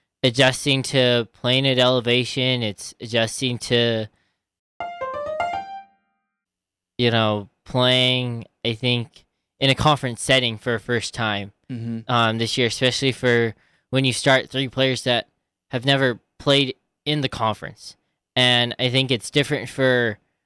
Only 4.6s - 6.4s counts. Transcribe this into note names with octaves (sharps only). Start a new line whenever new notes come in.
F5
C5
D5
D#5
F5
G5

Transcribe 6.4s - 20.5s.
you know, playing, I think, in a conference setting for a first time mm-hmm. um, this year, especially for when you start three players that have never played in the conference. And I think it's different for